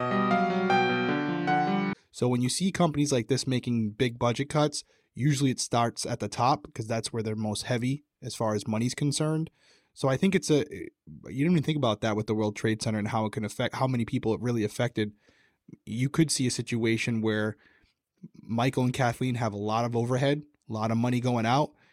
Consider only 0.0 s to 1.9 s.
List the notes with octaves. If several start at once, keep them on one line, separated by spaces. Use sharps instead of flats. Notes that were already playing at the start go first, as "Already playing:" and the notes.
Already playing: B2 D#5
G3 D#5
F#3 F5
F#3
B2 G5
B2
D3
F3
D3 F#5
G3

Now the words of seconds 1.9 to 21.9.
So when you see companies like this making big budget cuts, usually it starts at the top because that's where they're most heavy as far as money's concerned. So I think it's a eh, you don't even think about that with the World Trade Center and how it can affect how many people it really affected. You could see a situation where Michael and Kathleen have a lot of overhead, a lot of money going out,